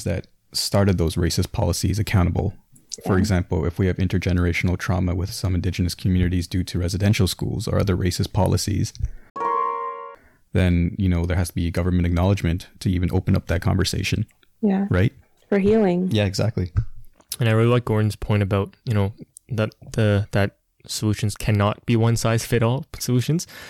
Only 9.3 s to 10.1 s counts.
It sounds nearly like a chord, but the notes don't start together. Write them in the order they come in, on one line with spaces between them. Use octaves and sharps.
C#5 A#4 C6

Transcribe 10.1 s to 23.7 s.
then you know there has to be government acknowledgement to even open up that conversation, Yeah. right? For healing. Yeah, exactly. And I really like Gordon's point about you know that the that solutions cannot be one size fit all solutions,